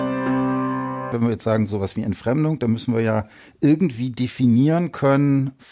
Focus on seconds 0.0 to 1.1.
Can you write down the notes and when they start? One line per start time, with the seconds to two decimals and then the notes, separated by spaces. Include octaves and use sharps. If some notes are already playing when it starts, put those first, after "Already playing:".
Already playing: C3 G3 B3 C5 D5
0.26 C3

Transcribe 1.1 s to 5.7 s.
wenn wir jetzt sagen sowas wie Entfremdung, da müssen wir ja irgendwie definieren können,